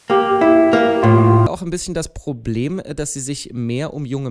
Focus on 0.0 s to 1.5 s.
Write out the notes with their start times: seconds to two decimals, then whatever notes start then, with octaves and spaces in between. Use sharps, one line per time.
0.10 A#3 G4
0.41 E4
0.73 A#3
1.03 A2 F4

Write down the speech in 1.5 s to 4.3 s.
auch ein bisschen das Problem, dass sie sich mehr um junge